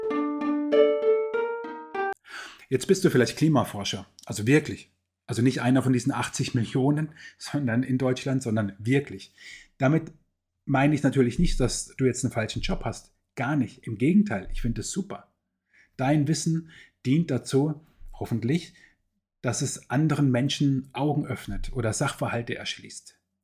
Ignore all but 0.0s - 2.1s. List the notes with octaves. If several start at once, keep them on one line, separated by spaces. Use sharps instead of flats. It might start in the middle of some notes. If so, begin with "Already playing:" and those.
Already playing: A4
D4
D4
A4 D5
A4
A#4
D#4
G4